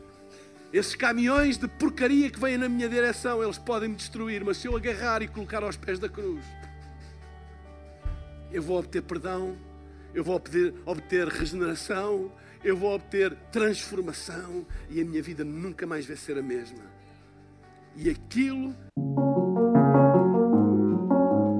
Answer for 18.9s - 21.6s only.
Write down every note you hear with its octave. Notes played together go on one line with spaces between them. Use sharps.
C#3
C#4
F#3
A#3
C#3
C#4
F#3
A#3
G#2
F#4
F#3
C#4
G#2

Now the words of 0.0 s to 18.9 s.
Esses caminhões de porcaria que vêm na minha direção, eles podem me destruir, mas se eu agarrar e colocar aos pés da cruz, eu vou obter perdão, eu vou obter, obter regeneração, eu vou obter transformação e a minha vida nunca mais vai ser a mesma. E aquilo